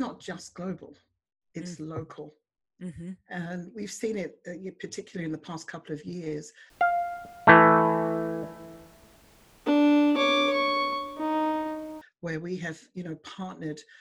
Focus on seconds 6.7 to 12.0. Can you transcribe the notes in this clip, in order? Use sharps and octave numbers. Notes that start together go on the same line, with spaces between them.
F5
E3 A3
D4
C#5 D6
C#6
D#4